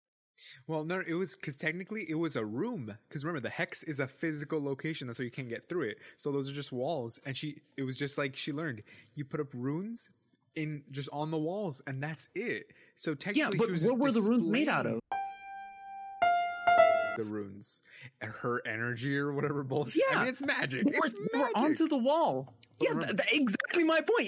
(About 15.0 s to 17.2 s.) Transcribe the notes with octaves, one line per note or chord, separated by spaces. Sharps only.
G5
F5
F5
E5